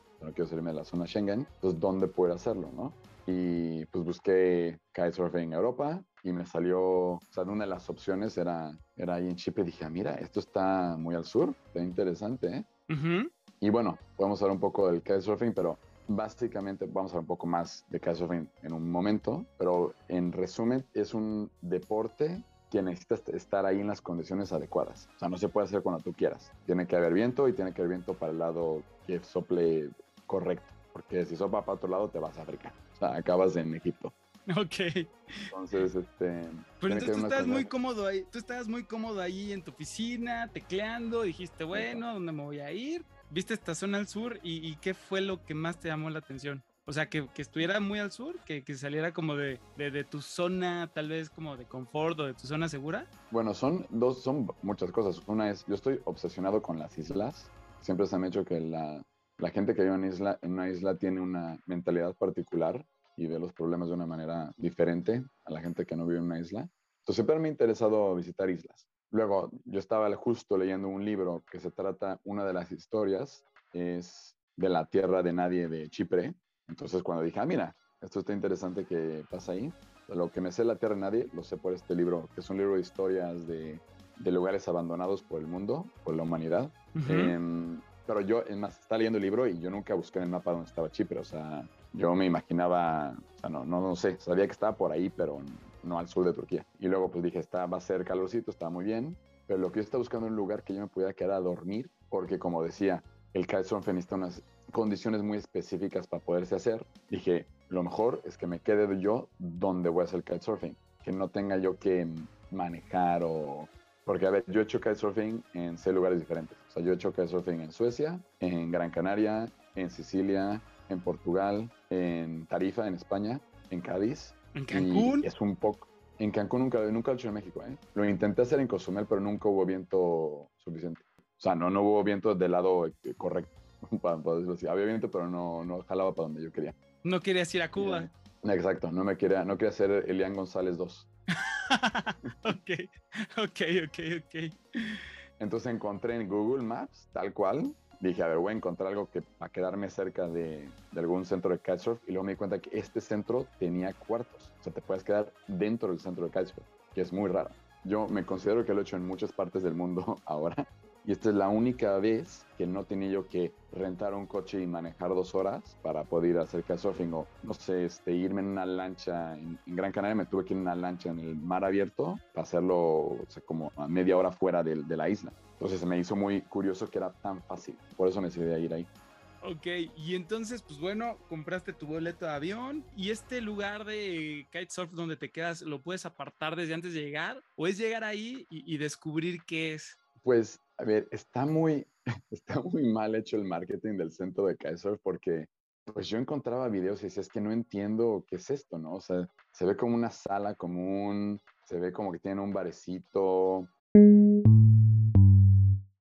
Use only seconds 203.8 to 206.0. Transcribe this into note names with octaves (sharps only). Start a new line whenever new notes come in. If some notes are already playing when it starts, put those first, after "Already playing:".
G#3
A2
G2